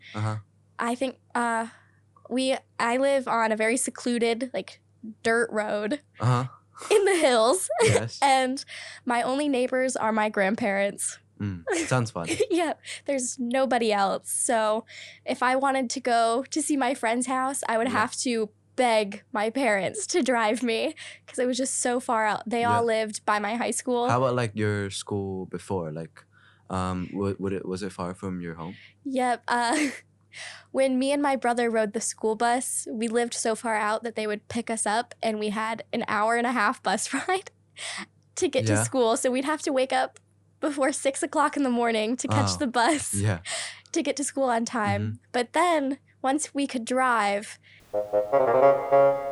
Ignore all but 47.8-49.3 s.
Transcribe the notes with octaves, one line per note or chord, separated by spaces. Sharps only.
G#2
G#2
C#3
C3
A#2
C3
C#3
C#3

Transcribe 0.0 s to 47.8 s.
Uh-huh. I think uh, we I live on a very secluded like dirt road Uh-huh. in the hills. Yes. and my only neighbors are my grandparents. Mm, sounds fun. yeah, there's nobody else. So if I wanted to go to see my friend's house, I would Yeah. have to beg my parents to drive me because it was just so far out. They all lived by my high school. How about like your school before? Like, um, would, would it was it far from your home? Yep. Uh, when me and my brother rode the school bus, we lived so far out that they would pick us up, and we had an hour and a half bus ride to get to school. So we'd have to wake up before six o'clock in the morning to catch Oh. the bus Yeah. to get to school on time. Mm-hmm. But then once we could drive,